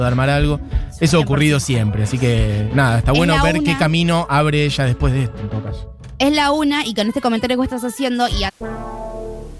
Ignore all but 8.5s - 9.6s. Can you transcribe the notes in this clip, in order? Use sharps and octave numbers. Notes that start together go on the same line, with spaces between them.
D1 A#2 A3